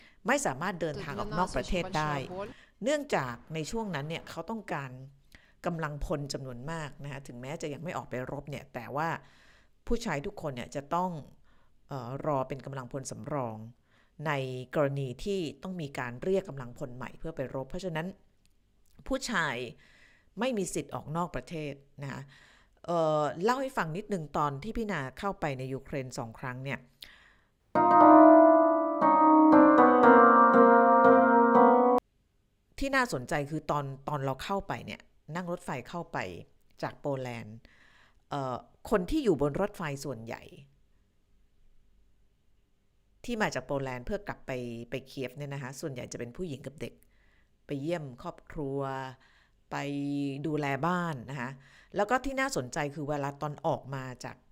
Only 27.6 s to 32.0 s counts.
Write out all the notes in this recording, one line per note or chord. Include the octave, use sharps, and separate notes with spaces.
D#4 F4
D#4
D4 E4
C#4 D#4
C4 D4
B3 C#4
A#3 C4
A#3 C4
A#3 C4
B3 C#4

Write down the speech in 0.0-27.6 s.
ไม่สามารถเดินทางออกนอกประเทศได้เนื่องจากในช่วงนั้นเนี่ยเขาต้องการกำลังพลจำนวนมากนะคะถึงแม้จะยังไม่ออกไปรบเนี่ยแต่ว่าผู้ชายทุกคนเนี่ยจะต้องออรอเป็นกำลังพลสำรองในกรณีที่ต้องมีการเรียกกำลังพลใหม่เพื่อไปรบ เพราะฉะนั้นผู้ชายไม่มีสิทธิ์ออกนอกประเทศนะเเล่าให้ฟังนิดนึงตอนที่พี่นาเข้าไปในยูเครนสองครั้งเนี่ย